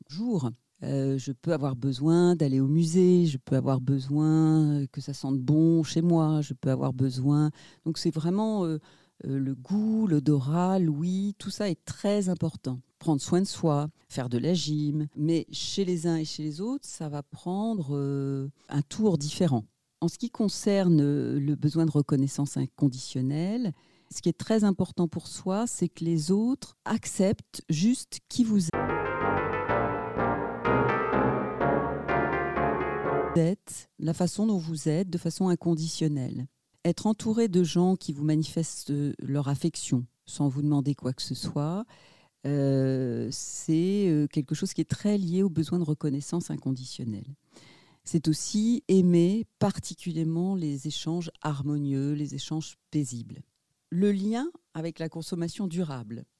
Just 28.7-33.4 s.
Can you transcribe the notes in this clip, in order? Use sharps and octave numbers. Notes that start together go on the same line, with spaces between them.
G1 G2 D#3 G4 A4
G#4 A#4
A#4 C5
G1 G2 D#3 G#4 A#4
A4 B4
A4 B4
A#1 A#2 G3 A#3 A4 B4
A#1 A#2 G3 A#3
C2 B2 G#3 G#4 A#4
G4 A4
C2 B2 G#3
D2 C#3 F#3 A#3
D2 C#3 F#3 A#3 F4 G4
F4 G4
D2 C#3 F3 A3 F#4 G#4
F#4 G#4
D2 C#3 F3 A3